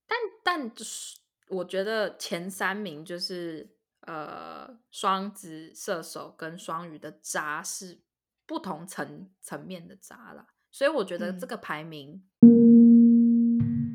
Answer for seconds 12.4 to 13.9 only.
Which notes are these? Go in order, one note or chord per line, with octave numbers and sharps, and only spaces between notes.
A#3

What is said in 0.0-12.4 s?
但但就是我觉得前三名就是呃双子、射手跟双鱼的渣是不同层层面的渣啦，所以我觉得这个排名。